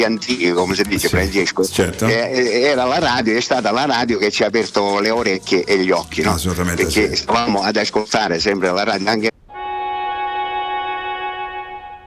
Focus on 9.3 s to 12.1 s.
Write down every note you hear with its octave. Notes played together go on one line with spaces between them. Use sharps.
F#4 G#5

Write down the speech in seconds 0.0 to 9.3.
antichi, come si dice Sì, Francesco, certo. eh, eh, era la radio, è stata la radio che ci ha aperto le orecchie e gli occhi, no? Assolutamente perché sì. stavamo ad ascoltare sempre la radio, anche